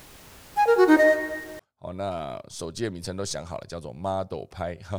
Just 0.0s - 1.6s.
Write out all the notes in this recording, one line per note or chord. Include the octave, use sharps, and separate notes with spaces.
G#5
A#4
F#4
D#4
D#5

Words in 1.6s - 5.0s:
哦，那手机的名称都想好了，叫做 Model 拍，